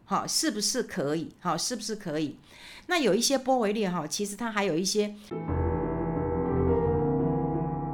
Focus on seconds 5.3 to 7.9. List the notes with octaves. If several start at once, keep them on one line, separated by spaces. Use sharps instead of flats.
E3 A3 A4
F1
E3
E3
E3
F1
F2
G4
F1
A4
E3 A#3 A#4
D2
C3
E3
E3
E3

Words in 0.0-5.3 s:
哈，是不是可以？好，是不是可以？那有一些拨回率哈，其实它还有一些